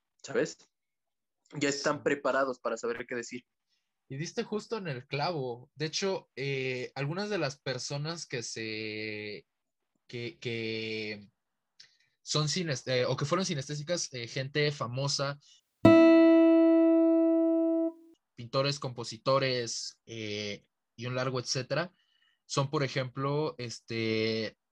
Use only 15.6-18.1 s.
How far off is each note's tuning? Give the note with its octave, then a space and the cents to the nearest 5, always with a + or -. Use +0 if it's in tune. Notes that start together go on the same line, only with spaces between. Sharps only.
E4 -5